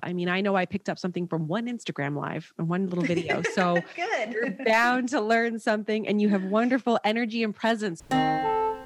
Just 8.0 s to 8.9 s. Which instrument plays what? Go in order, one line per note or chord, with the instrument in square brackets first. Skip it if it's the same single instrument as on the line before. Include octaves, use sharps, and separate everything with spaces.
[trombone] D#3 [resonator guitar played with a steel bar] C4
[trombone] A4